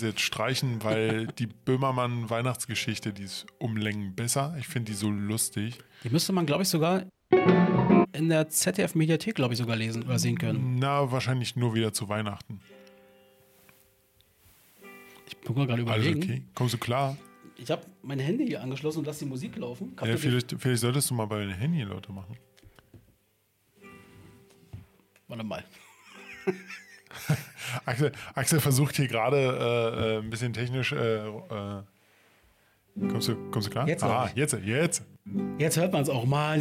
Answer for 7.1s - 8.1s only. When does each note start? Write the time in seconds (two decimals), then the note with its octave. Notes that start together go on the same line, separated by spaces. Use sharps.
7.33 F#4 C#5
7.45 F3 F#3 A3 F#4 C#5 D5
7.75 C2 A#5
7.89 F#3 G#3 C4 E4 F4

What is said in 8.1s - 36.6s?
in der ZDF-Mediathek, glaube ich, sogar lesen oder sehen können. Na, wahrscheinlich nur wieder zu Weihnachten. Ich bin gerade Alles überlegen. okay. Kommst du klar? Ich habe mein Handy hier angeschlossen und lasse die Musik laufen. Ja, vielleicht, vielleicht solltest du mal bei den Handy Leute machen. Warte mal. Axel, Axel versucht hier gerade äh, äh, ein bisschen technisch. Äh, äh, kommst, du, kommst du klar? Jetzt, ah, jetzt, jetzt. Jetzt hört man es auch mal.